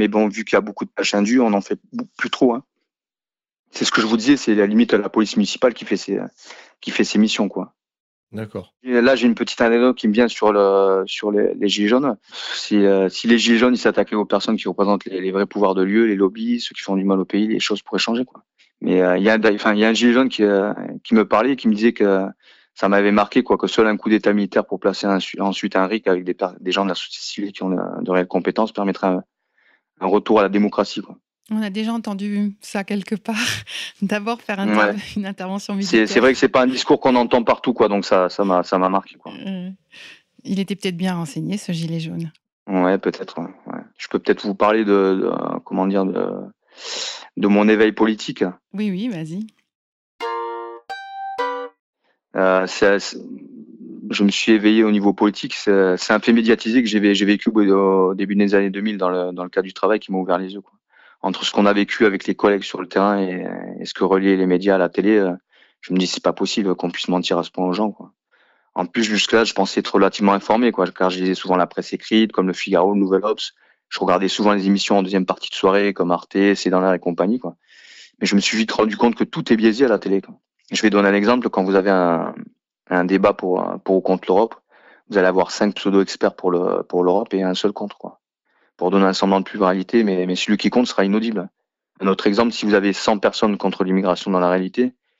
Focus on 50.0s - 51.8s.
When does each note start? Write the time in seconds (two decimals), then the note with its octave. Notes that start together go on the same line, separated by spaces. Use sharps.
50.20 F4 A#4 D5 G#5
50.90 G5
51.38 C#4 B4 D5 G5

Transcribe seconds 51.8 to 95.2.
Euh, c'est- je me suis éveillé au niveau politique. C'est un fait médiatisé que j'ai vé- j'ai vécu au, début des années 2000 dans le dans le cadre du travail qui m'a ouvert les yeux. Quoi. Entre ce qu'on a vécu avec les collègues sur le terrain et, et ce que reliaient les médias à la télé, euh, je me dis c'est pas possible qu'on puisse mentir à ce point aux gens. Quoi. En plus, jusque-là, je pensais être relativement informé, quoi, car je lisais souvent la presse écrite, comme le Figaro, le Nouvel Obs. Je regardais souvent les émissions en deuxième partie de soirée, comme Arte, C'est dans l'air et compagnie, quoi. Mais je me suis vite rendu compte que tout est biaisé à la télé. Quoi. Je vais donner un exemple. Quand vous avez un, un débat pour, pour ou contre l'Europe, vous allez avoir cinq pseudo-experts pour le pour l'Europe et un seul contre, quoi. Pour donner un semblant de pluralité, mais, mais celui qui compte sera inaudible. Un autre exemple, si vous avez 100 personnes contre l'immigration dans la réalité,